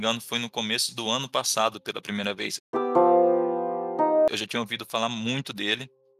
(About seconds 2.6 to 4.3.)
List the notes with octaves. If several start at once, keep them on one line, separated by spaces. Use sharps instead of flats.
B3 G4 D6 E6
F3
D#4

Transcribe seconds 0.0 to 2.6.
engano, foi no começo do ano passado pela primeira vez.